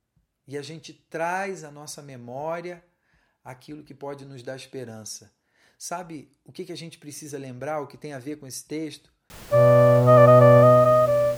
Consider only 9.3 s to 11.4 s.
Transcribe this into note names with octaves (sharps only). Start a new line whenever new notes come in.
B2 D5
D#5
D5
D#5
D5
D#5
D#5
D5